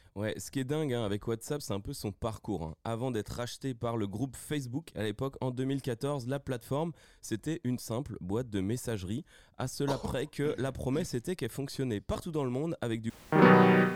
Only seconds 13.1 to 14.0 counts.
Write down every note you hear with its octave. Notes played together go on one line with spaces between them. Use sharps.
B2 D#3 F#3 G3 B3